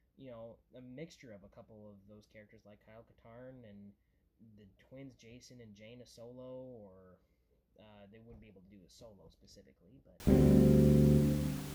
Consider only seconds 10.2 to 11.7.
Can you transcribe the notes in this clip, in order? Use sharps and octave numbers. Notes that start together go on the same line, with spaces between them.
D2 G3 G#3 C4